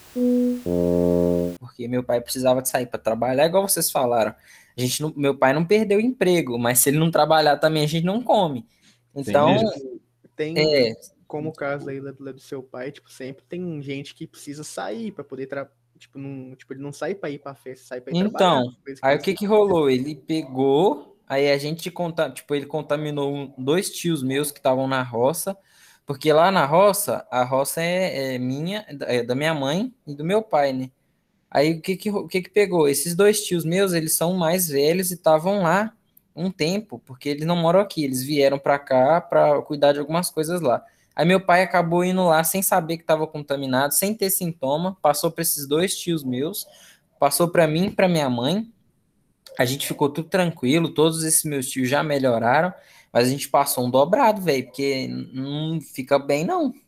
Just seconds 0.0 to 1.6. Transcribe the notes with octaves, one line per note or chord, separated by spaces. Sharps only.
B3
F2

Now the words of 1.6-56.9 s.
Porque meu pai precisava de sair para trabalhar, igual vocês falaram. A gente não, meu pai não perdeu emprego, mas se ele não trabalhar também a gente não come. Então, tem, é, como o caso aí do, do seu pai, tipo, sempre tem gente que precisa sair para poder trabalhar tipo, não, tipo, ele não sai para ir para festa, sai para ir trabalhar. Então, aí o que que rolou? Ele pegou Aí a gente conta, tipo, ele contaminou dois tios meus que estavam na roça, porque lá na roça, a roça é, é minha, é da minha mãe e do meu pai, né? Aí o que que, o que que pegou? Esses dois tios meus, eles são mais velhos e estavam lá um tempo, porque eles não moram aqui, eles vieram para cá para cuidar de algumas coisas lá. Aí meu pai acabou indo lá sem saber que estava contaminado, sem ter sintoma, passou para esses dois tios meus, passou para mim e para minha mãe. A gente ficou tudo tranquilo, todos esses meus tios já melhoraram, mas a gente passou um dobrado, velho, porque não fica bem, não.